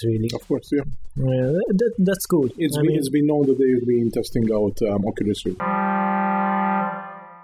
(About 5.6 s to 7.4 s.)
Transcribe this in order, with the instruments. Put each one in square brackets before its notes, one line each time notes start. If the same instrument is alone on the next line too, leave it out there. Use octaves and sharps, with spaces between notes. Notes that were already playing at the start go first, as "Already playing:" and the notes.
Already playing: [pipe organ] F3 G3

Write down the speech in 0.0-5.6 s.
Really, of course, yeah. yeah, that, that's good. It's I been mean, it's been known that they've been testing out um, Oculus Rift.